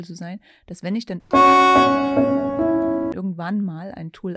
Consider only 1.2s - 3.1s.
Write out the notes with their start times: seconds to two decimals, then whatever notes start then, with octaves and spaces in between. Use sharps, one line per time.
1.33 C#4 F#4
1.76 C#4
2.17 C#4
2.59 E4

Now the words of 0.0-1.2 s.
so sein, dass wenn ich dann